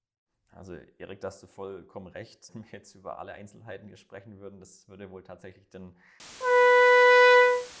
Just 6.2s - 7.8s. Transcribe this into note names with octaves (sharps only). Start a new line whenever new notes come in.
B4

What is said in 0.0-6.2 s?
Also Erik, da hast du vollkommen recht. Wenn wir jetzt über alle Einzelheiten hier sprechen würden, das würde wohl tatsächlich den